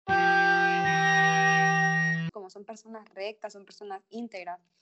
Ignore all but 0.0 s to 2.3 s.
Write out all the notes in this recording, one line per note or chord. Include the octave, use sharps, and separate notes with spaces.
F3 G4 G6
E3 A#6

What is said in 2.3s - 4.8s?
como son personas rectas, son personas íntegras.